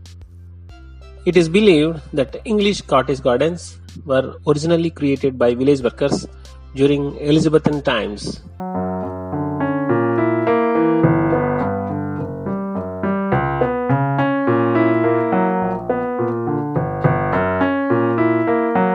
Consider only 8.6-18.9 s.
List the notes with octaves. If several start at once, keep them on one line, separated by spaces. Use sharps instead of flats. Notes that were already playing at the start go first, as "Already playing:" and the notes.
Already playing: F#3
F#2
F#2
D3
C#4
A#2
E4
A#3
E3
G1
B3
G2
D3
F#1
G3
F#2
G3
C#2
B3
C#3
C#4
A#2
E4
A#3
F#3
A#1
B3
A#2
D3
G1
G1
F#2
C#4
A#2
E4
A#3
F#3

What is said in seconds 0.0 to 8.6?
It is believed that English cottage gardens were originally created by village workers during Elizabethan times